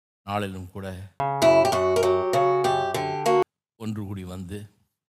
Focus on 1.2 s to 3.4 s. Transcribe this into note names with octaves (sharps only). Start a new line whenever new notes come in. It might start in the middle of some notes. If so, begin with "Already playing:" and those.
Already playing: C#3
F#2 E4
G4
F#2 F#4
A#4
F#3 G4
C#3 F#4
F#2 G4
D3 G4
A#3 F#4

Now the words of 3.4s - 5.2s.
ஒன்று கூடி வந்து